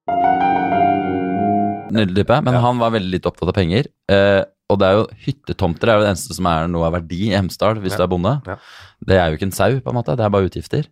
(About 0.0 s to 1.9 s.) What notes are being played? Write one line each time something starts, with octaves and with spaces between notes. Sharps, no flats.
F#2 F5
F#5
G5
F#5
G2 F5
F#2
G#2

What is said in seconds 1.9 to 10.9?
nydelig type. Men han var veldig lite opptatt av penger. Uh, og det er jo hyttetomter er jo det eneste som er noe av verdi i Hemsedal hvis du er bonde. Ja. Det er jo ikke en sau, på en måte. Det er bare utgifter.